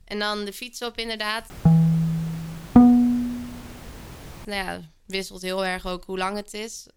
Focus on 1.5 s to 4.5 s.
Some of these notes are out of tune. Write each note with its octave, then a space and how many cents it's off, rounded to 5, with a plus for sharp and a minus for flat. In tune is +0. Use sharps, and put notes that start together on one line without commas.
E3 -15
B3 -25